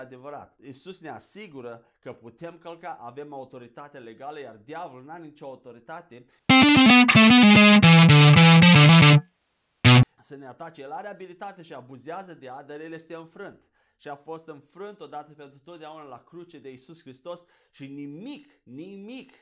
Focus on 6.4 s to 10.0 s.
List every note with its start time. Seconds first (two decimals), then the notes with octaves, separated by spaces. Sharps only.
6.50 C4
6.63 D4
6.77 C4
6.86 A3
6.90 B3
7.16 A3
7.30 B3
7.43 G#3
7.56 G#3
7.83 E3
8.09 D3
8.37 E3
8.62 F3
8.75 D3
8.89 E3
9.02 D3
9.85 B2